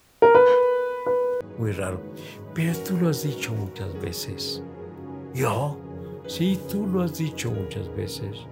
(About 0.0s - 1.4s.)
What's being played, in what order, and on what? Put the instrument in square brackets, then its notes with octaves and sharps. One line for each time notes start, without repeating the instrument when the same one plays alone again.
[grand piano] A#4
B4
B4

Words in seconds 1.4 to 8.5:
muy raro. Pero tú lo has dicho muchas veces. ¿Yo? Sí, tú lo has dicho muchas veces.